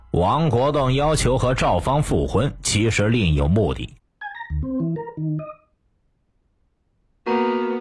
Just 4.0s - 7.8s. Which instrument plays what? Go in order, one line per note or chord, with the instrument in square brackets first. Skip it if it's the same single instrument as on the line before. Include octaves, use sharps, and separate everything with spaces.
[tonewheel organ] G#5
A#5
D2
C4
E3
A#4
D#3
D#5
[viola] A#3 B3 [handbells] F#4 A#4 A#5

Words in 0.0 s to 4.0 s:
王国栋要求和赵芳复婚，其实另有目的。